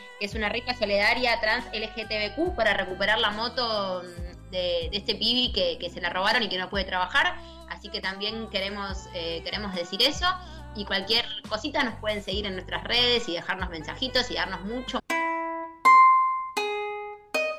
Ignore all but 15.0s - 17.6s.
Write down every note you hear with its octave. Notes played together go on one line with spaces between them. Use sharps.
E4
C6
G#4
D#5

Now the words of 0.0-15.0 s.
que es una rifa solidaria trans LGTBQ para recuperar la moto mm, de, de este pibi que, que se la robaron y que no puede trabajar. Así que también queremos, eh, queremos decir eso. Y cualquier cosita nos pueden seguir en nuestras redes y dejarnos mensajitos y darnos mucho,